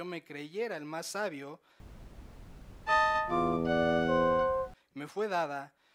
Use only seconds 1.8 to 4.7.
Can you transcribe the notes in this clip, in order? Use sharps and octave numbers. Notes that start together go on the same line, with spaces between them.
D#5 A5
E2 F4 D6
D5 F#5
C5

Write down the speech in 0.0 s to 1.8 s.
me creyera el más sabio,